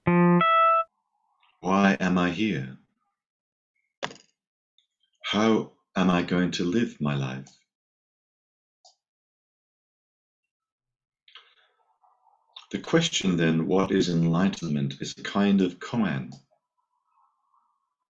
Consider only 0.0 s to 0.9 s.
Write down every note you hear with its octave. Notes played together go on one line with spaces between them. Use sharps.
F3
E5